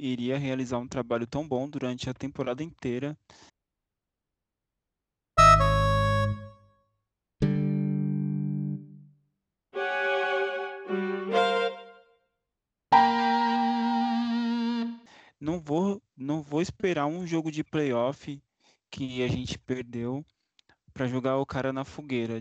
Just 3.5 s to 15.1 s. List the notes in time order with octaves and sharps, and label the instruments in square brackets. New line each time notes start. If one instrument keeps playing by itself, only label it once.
[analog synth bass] G#1 [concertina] D#5 E5 E6
[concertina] C#5
[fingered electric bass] D3 G3
[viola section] G4 C#5 F#5 G#5
G3 F#4
A#4 C5 F5
[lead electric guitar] A#3 [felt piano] G5 A#5 B5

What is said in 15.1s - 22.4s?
Não vou, não vou esperar um jogo de playoff que a gente perdeu para jogar o cara na fogueira,